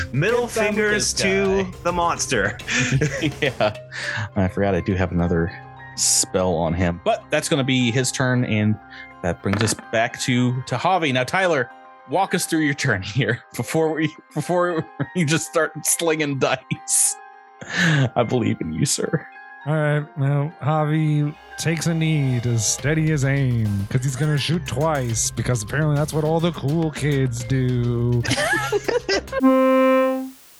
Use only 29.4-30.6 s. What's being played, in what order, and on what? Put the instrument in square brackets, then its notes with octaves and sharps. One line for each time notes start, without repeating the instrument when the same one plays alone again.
[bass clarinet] C4